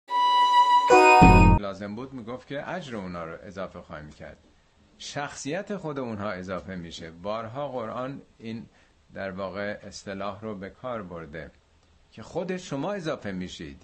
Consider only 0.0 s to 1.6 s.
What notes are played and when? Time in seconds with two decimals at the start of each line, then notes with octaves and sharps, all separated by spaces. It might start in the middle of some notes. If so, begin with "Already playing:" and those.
0.11 B5
0.90 D#4 F#4 B4 D#7
1.21 F1 F2 G#2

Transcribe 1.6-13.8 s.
لازم بود می‌گفت که اجر اونا رو اضافه خواهیم کرد. شخصیت خود اونها اضافه میشه. بارها قرآن این در واقع اصطلاح رو به کار برده. که خود شما اضافه میشید.